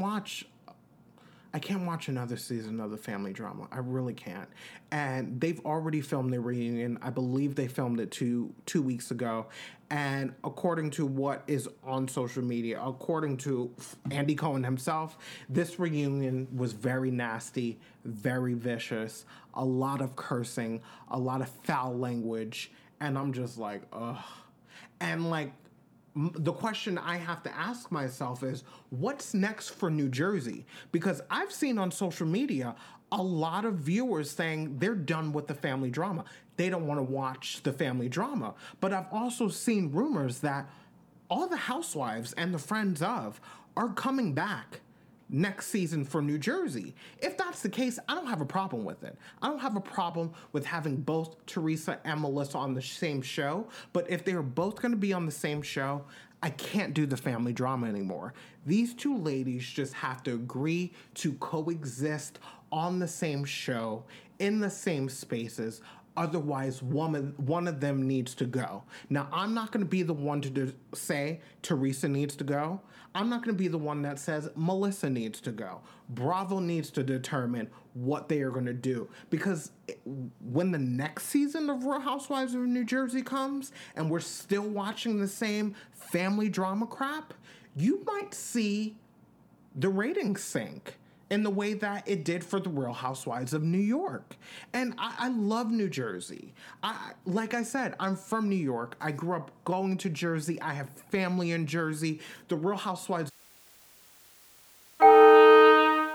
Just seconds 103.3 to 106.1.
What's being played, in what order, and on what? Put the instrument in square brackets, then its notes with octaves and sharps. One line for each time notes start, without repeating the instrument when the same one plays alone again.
[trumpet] D#4 [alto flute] A4 [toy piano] G5